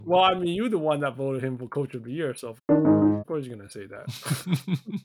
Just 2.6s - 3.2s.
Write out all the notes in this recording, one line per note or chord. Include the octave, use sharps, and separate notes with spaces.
D#3 D4
G#2 D#4
D#4